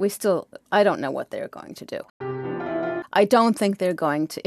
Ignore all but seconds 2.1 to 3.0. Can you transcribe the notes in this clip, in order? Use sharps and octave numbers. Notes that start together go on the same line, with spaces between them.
C3 G4
F3 B3 D4
F4
E3 E4
F4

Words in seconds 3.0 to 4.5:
I don't think they're going to.